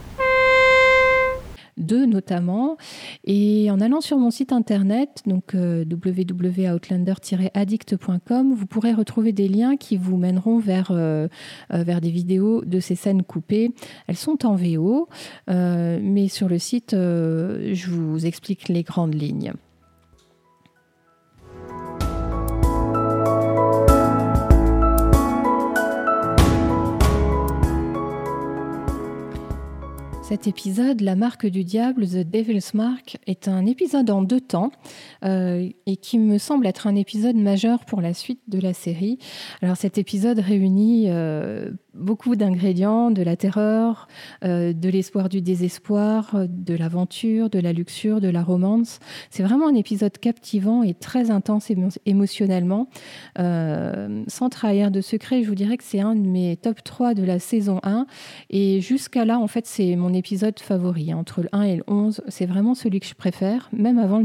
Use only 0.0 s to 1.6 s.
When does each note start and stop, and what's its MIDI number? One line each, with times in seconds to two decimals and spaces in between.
0.20 1.36 72